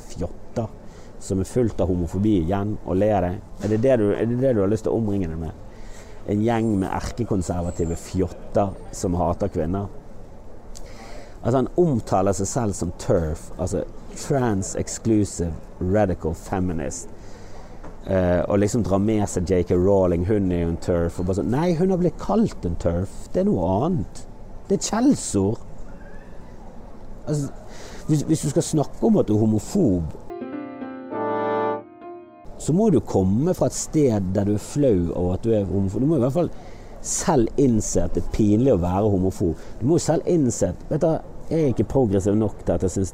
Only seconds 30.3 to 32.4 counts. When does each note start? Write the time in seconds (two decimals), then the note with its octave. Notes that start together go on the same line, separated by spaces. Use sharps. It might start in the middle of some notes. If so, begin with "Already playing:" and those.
Already playing: F4 G4
30.41 C4
30.53 D4
30.81 C4
31.11 A2 G3 D4 D#4 A4 D5
31.56 F4
32.01 F4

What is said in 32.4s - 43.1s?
så må du komme fra et sted der du er flau over at du er homofob. Du må i hvert fall selv innse at det er pinlig å være homofob. Du må jo selv innse at vet du, Jeg er ikke progressiv nok til at jeg syns